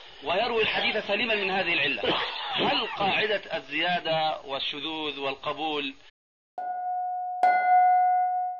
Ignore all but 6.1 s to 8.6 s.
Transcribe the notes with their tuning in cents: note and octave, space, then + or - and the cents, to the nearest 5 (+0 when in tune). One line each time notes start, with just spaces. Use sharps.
F#5 -30
F#5 -25